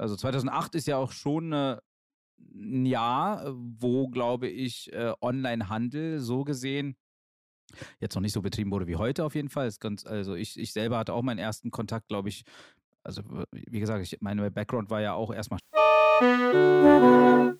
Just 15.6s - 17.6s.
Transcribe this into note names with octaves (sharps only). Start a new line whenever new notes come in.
A4 D5 D#5
B3
D3 F#4
D4
B3